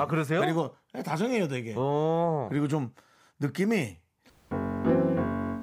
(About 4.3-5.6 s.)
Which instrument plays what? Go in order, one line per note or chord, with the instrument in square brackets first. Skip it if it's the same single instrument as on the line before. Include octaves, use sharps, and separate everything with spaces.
[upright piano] F#1
F#2 E3 C4
F#1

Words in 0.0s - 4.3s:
아, 그러세요? 그리고 다정해요, 되게. 어. 그리고 좀 느낌이